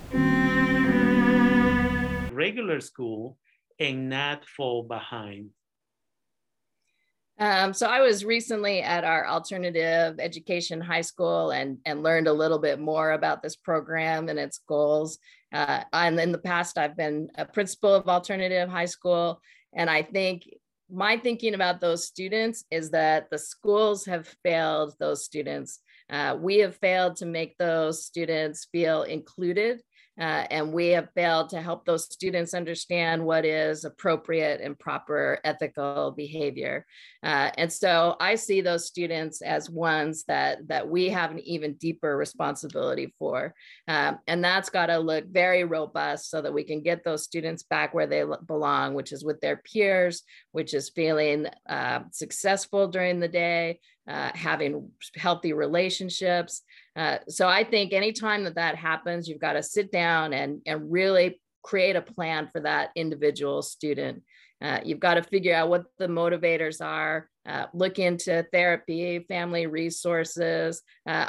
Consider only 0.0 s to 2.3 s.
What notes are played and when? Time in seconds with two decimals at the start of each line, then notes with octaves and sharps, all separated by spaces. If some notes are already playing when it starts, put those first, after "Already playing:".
0.12 D#3 G3 A#3 C4 C#4 F#4
0.88 D#3 G3 A#3 B3 C#4 F#4
1.64 D#2 D3 F#3